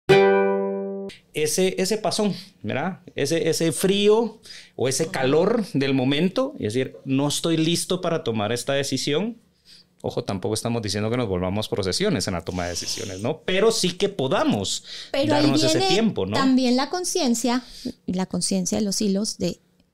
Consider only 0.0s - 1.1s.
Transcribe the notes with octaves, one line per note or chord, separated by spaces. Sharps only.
G3 B4 G5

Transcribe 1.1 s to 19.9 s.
ese, ese pasón, ¿verdad? Ese, ese frío o ese calor del momento, y decir, no estoy listo para tomar esta decisión. Ojo, tampoco estamos diciendo que nos volvamos procesiones en la toma de decisiones, ¿no? Pero sí que podamos darnos ese tiempo, ¿no? También la conciencia, la conciencia de los hilos de